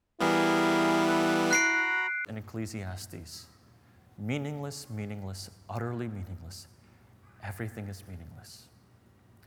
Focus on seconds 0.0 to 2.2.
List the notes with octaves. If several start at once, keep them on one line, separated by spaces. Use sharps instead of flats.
E3 G3 B3 E4 G#4 A#4
A4 B4
F#4 A#5 B5 F#6 C7 D7